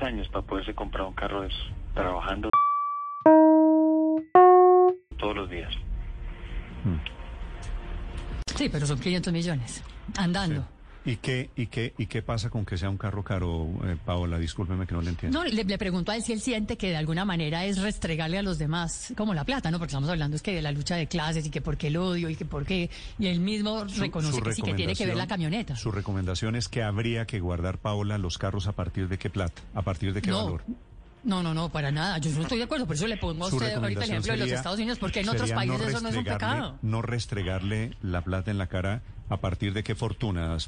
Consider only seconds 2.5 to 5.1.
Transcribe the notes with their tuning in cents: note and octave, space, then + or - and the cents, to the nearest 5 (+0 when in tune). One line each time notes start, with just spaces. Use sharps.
D6 -25
D#4 +25
F#4 -30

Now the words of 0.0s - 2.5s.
años para poderse comprar un carro de eso, trabajando